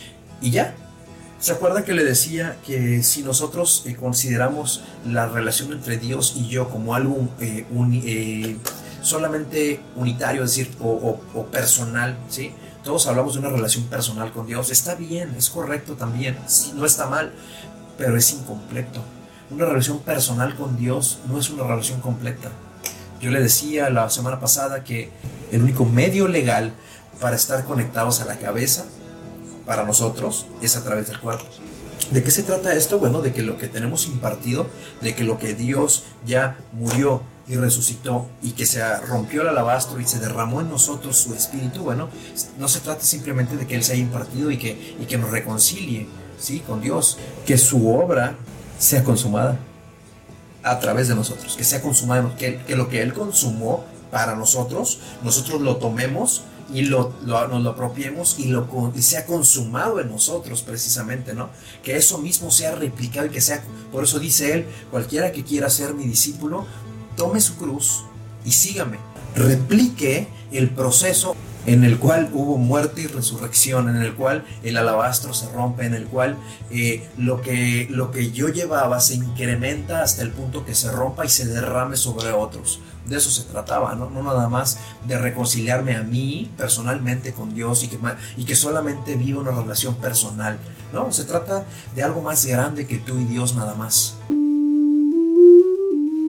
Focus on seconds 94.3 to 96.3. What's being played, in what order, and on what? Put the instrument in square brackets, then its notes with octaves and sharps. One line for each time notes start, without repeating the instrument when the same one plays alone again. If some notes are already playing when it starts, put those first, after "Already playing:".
Already playing: [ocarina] D4
E4
F4
F#4
G4
D4
D#4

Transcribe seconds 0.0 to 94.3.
Y ya. ¿Se acuerda que le decía que si nosotros eh, consideramos la relación entre Dios y yo como algo eh, eh, solamente unitario, es decir, o, o, personal, ¿sí? Todos hablamos de una relación personal con Dios. Está bien, es correcto también, no está mal, pero es incompleto. Una relación personal con Dios no es una relación completa. Yo le decía la semana pasada que el único medio legal para estar conectados a la cabeza para nosotros es a través del cuerpo. ¿De qué se trata esto? Bueno, de que lo que tenemos impartido, de que lo que Dios ya murió y resucitó y que se rompió el alabastro y se derramó en nosotros su espíritu, bueno, no se trata simplemente de que Él se haya impartido y que, y que nos reconcilie, ¿sí? Con Dios, que su obra sea consumada a través de nosotros, que sea consumada, que, que lo que Él consumó para nosotros, nosotros lo tomemos y lo, nos lo apropiemos y, lo, y sea consumado en nosotros precisamente, ¿no? Que eso mismo sea replicado y que sea, por eso dice él, cualquiera que quiera ser mi discípulo, tome su cruz y sígame. Replique el proceso en el cual hubo muerte y resurrección, en el cual el alabastro se rompe, en el cual eh, lo, que, lo que yo llevaba se incrementa hasta el punto que se rompa y se derrame sobre otros. De eso se trataba, ¿no? no nada más de reconciliarme a mí personalmente con Dios y que, y que solamente viva una relación personal. No, se trata de algo más grande que tú y Dios nada más.